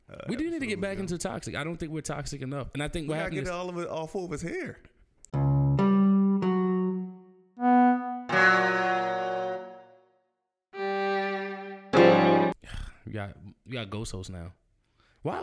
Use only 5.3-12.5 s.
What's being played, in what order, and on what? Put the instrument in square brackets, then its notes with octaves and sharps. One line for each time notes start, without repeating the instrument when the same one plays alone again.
[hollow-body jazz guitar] C#2
G3
F#3
[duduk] B3
[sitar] A#2 F#3
[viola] G3 G4
[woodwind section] G#2 [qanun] F3 C#4 [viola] G3